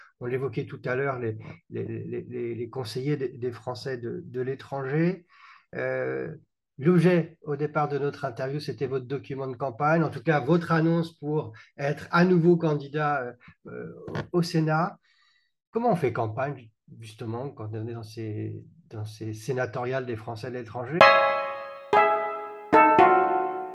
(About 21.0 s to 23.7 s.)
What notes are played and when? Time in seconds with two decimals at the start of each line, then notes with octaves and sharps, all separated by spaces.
21.01 C#5 D#5 E5 G#5 C6
21.93 G#4 E5
22.73 D#4 A4
22.99 F4 F#4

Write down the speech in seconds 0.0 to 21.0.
on, l'évoquait tout à l'heure, les, les, conseillers des, Français de, l'étranger. Euh, l'objet au départ de notre interview, c'était votre document de campagne, en tout cas votre annonce pour être à nouveau candidat au Sénat. Comment on fait campagne? Justement, quand on est dans ces, dans sénatoriales des Français de l'étranger.